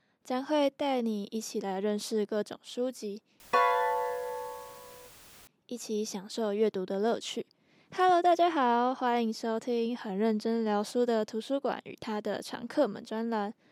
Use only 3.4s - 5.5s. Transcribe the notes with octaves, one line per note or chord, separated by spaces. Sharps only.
B4 C#5 F5 A5